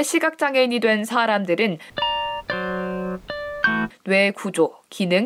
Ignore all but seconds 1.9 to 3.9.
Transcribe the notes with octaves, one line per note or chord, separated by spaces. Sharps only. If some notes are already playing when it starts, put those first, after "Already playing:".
D5 A#5
F#3 C5 D5
D5
E3 A3 F#4 C#6 G6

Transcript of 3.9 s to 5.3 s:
뇌 구조, 기능